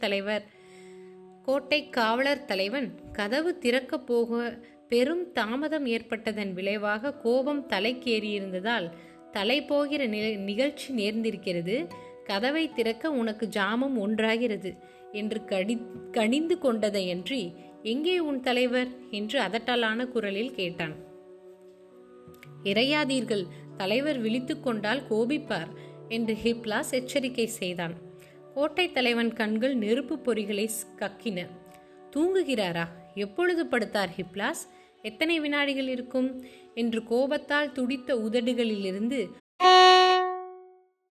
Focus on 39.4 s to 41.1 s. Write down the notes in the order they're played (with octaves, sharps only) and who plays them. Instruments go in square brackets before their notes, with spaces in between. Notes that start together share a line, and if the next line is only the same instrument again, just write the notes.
[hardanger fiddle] F#4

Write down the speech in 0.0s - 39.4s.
தலைவர் கோட்டை காவலர் தலைவன் கதவு திறக்கப் போக பெரும் தாமதம் ஏற்பட்டதன் விளைவாக கோபம் தலைக்கேறியிருந்ததால் தலை போகிற நிகழ்ச்சி நேர்ந்திருக்கிறது. கதவை திறக்க உனக்கு ஜாமம் ஒன்றாகிறது என்று கடி கணிந்து கொண்டதையன்றி எங்கே உன் தலைவர்? என்று அதட்டலான குரலில் கேட்டான். இறையாதீர்கள் தலைவர் விழித்து கொண்டால் கோபிப்பார் என்று ஹிப்லாஸ் எச்சரிக்கை செய்தான். கோட்டை தலைவன் கண்கள் நெருப்பு பொறிகளை கக்கின. தூங்குகிறாரா? எப்பொழுது படுத்தார் ஹிப்லாஸ்? எத்தனை வினாடிகள் இருக்கும்? என்று கோபத்தால் துடித்த உதடுகளிலிருந்து